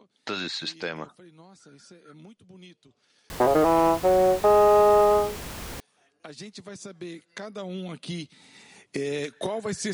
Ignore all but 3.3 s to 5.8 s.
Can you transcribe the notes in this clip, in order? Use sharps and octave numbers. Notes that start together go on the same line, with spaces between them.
B2
C#3
D#3
E3
F#3
G#3